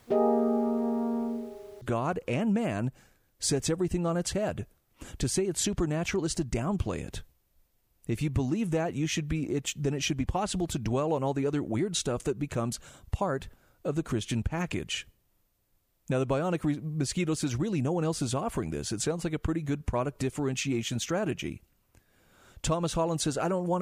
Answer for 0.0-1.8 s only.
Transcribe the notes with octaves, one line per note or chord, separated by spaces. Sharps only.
A#3 G4 G#4 D#5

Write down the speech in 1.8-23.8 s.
God and man sets everything on its head. To say it's supernatural is to downplay it. If you believe that, you should be it, then it should be possible to dwell on all the other weird stuff that becomes part of the Christian package. Now, the Bionic Mosquito says really no one else is offering this. It sounds like a pretty good product differentiation strategy. Thomas Holland says, I don't want